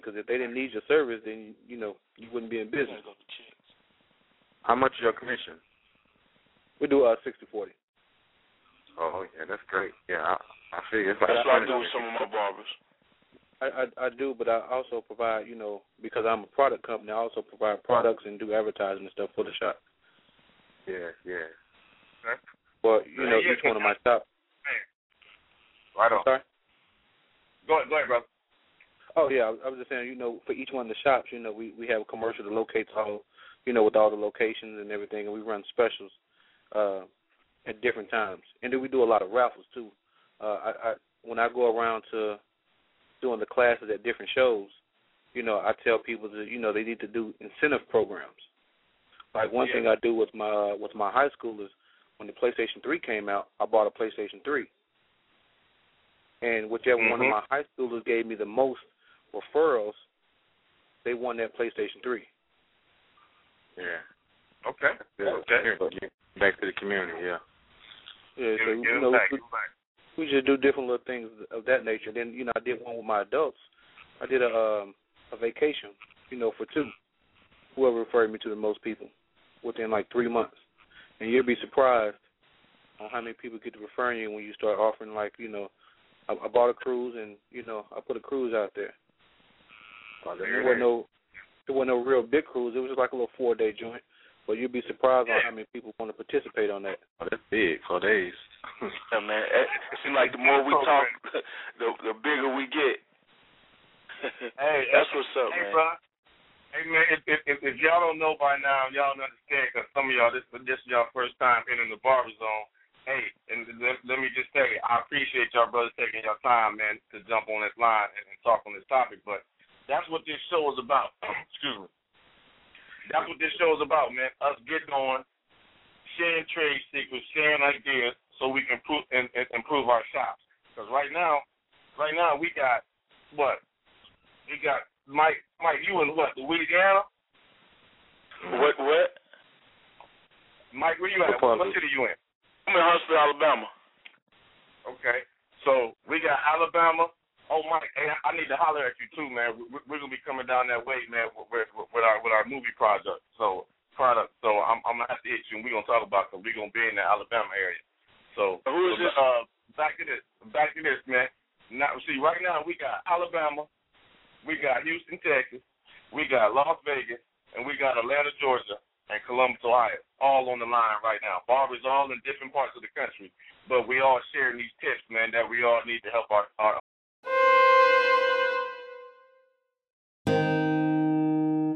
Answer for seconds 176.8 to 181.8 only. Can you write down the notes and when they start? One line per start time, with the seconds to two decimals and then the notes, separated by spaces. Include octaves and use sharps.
177.29 B4 C5
180.27 D#3 C4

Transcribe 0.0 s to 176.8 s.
Because if they didn't need your service, then you know you wouldn't be in business. How much is your commission? We do uh sixty forty. Oh yeah, that's great. Yeah, I, I figure it's like That's what I do with some of my barbers. I, I I do, but I also provide, you know, because I'm a product company, I also provide products and do advertising and stuff for the shop. Yeah, yeah. But you know, Yeah, each one of my shop. Right on. Sorry. Go ahead, go ahead, brother. Oh yeah, I was- just saying, you know, for each one of the shops, you know, we we have a commercial that locates all, you know, with all the locations and everything, and we run specials uh at different times, and then we do a lot of raffles too. Uh, I, I when I go around to doing the classes at different shows, you know, I tell people that you know they need to do incentive programs. Like one Yeah. thing I do with my uh, with my high schoolers, when the PlayStation Three came out, I bought a PlayStation Three, and whichever one of Mhm. my high schoolers gave me the most referrals, they won that PlayStation Three. Yeah. Okay. Yeah. Okay. Community. Back to the community, yeah. Yeah, so you know, back. we, Give we just do different little things of that nature. Then you know, I did one with my adults. I did a um, a vacation, you know, for two. Whoever referred me to the most people within like three months, and you'll be surprised on how many people get to referring you when you start offering like you know, I, I bought a cruise and you know I put a cruise out there. That's It wasn't no, it wasn't no real big cruise. It was just like a little four day joint. But you'll be surprised on how many people want to participate on that. Oh, that's big. Four days. Yeah, man. It, it seems like the more we talk, the the bigger we get. Hey, that's what's up, hey, man. bro. Hey man, if, if if if y'all don't know by now, y'all don't understand because some of y'all this this is y'all first time entering the barber zone. Hey, and let, let me just say, I appreciate y'all brothers taking your time, man, to jump on this line and, and talk on this topic. But that's what this show is about. Excuse me. That's what this show is about, man. Us getting on, sharing trade secrets, sharing ideas, so we can improve and, and improve our shops. Because right now, right now we got what? We got Mike. Mike, you in what? Louisiana? What? What? Mike, where you at? What What city you in? I'm in Huntsville, Alabama. Okay. So we got Alabama. Oh, Mike, hey, I need to holler at you too, man. We- We're gonna be coming down that way, man, with, with, with our with our movie project. So product. So I'm I'm gonna have to hit you, and we're gonna talk about because we're gonna be in the Alabama area. So Who is so, this? Uh, back to this. Back to this, man. Now, see, right now we got Alabama, we got Houston, Texas, we got Las Vegas, and we got Atlanta, Georgia, and Columbus, Ohio, all on the line right now. Barbers all in different parts of the country, but we all sharing these tips, man, that we all need to help our our,